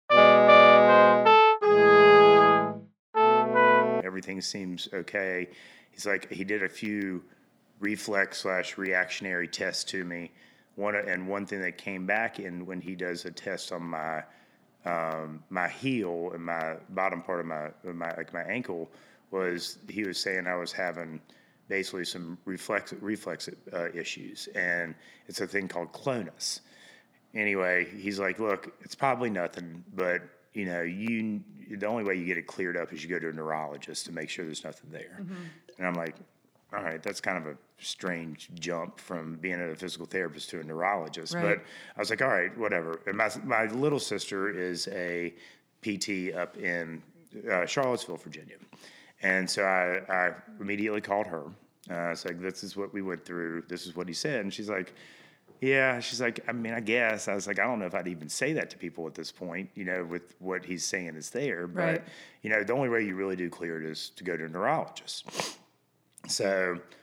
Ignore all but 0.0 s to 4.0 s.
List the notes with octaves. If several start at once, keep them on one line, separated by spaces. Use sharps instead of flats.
B2 G#3 D5
D5
C5
A4
A2 E3 G#3 G#4
B2 A3 A4
B4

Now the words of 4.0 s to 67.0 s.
Everything seems okay. He's like, he did a few reflex slash reactionary tests to me. One, and one thing that came back in when he does a test on my, um, my heel and my bottom part of my, my like my ankle was he was saying I was having basically some reflex reflex uh, issues, and it's a thing called clonus. Anyway, he's like, look, it's probably nothing, but you know, you the only way you get it cleared up is you go to a neurologist to make sure there's nothing there. And I'm like, all right, that's kind of a strange jump from being a physical therapist to a neurologist. Right. But I was like, all right, whatever. And my my little sister is a PT up in uh, Charlottesville, Virginia, and so I, I immediately called her. Uh, I was like, this is what we went through. This is what he said, and she's like. Yeah, she's like, I mean, I guess. I was like, I don't know if I'd even say that to people at this point, you know, with what he's saying is there. But, Right. you know, the only way you really do clear it is to go to a neurologist. So